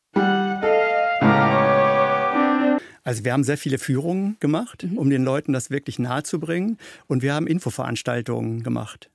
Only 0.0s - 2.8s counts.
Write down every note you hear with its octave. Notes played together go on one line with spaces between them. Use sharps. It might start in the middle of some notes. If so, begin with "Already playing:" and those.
G3 F#5
A4 D#5 F5
C#2 A2 B3 G4 F5 A#5 D6
C#5
C4 D4